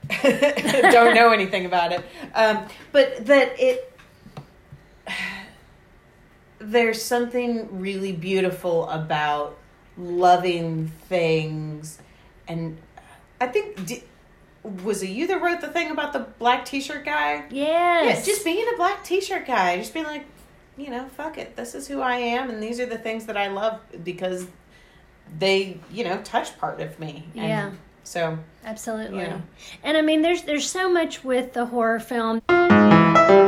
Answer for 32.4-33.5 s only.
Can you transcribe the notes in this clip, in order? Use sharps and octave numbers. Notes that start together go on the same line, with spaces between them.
F4
G#2
E3
E5
G3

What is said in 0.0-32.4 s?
don't know anything about it, um, but that it there's something really beautiful about loving things and i think was it you that wrote the thing about the black t-shirt guy yes. yeah just being a black t-shirt guy just being like you know fuck it this is who i am and these are the things that i love because they you know touch part of me and Yeah. so Absolutely. Yeah. And I mean there's there's so much with the horror film.